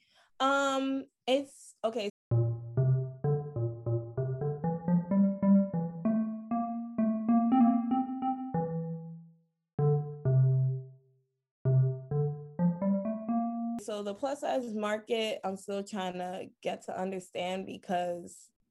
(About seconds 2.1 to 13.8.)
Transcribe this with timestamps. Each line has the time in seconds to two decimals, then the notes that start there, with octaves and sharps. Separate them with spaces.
2.31 A#2
2.77 C3
3.24 D3
3.56 A#2
3.86 A#2
4.17 C3
4.41 D3
4.64 E3
4.88 F3
5.11 G3
5.43 G3
5.74 E3
6.05 A3
6.51 A#3
6.98 A3
7.29 A#3
7.52 C4
7.61 A#3
7.91 C4
8.22 C4
8.54 E3
9.79 D3
10.25 C3
11.65 C3
12.11 D3
12.59 F3
12.82 G3
13.05 A3
13.29 A#3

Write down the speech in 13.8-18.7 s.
So the plus size market, I'm still trying to get to understand because